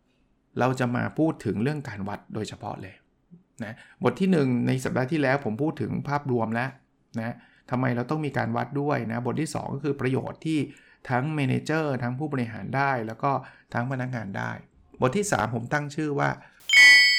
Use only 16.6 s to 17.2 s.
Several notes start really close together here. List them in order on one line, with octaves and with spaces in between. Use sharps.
G7 C#7 B6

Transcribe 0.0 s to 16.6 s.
เราจะมาพูดถึงเรื่องการวัดโดยเฉพาะเลยนะ บทที่ 1 ในสัปดาห์ที่แล้วผมพูดถึงภาพรวมแล้ว นะ ทำไมเราต้องมีการวัดด้วยนะบทที่ 2 ก็คือประโยชน์ที่ ทั้งเมนเจอร์ทั้งผู้บริหารได้ แล้วก็ทั้งพนักงานได้ บทที่ 3 ผมตั้งชื่อว่า